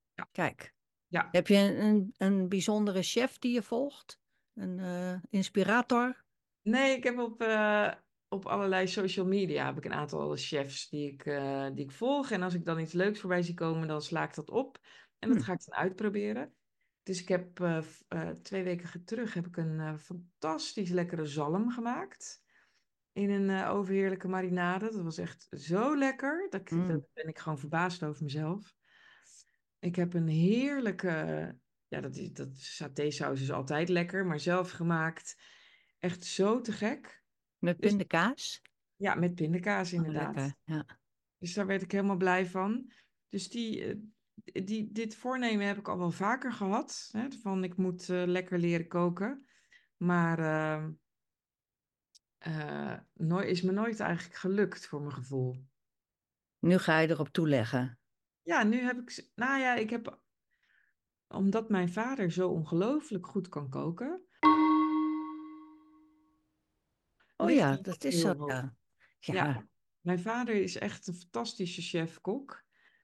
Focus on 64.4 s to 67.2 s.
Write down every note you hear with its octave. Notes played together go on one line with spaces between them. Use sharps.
D#4 C#6